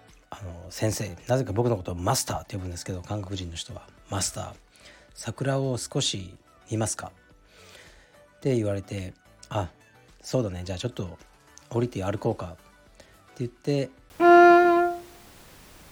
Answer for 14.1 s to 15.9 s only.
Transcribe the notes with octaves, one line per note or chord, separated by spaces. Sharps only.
F4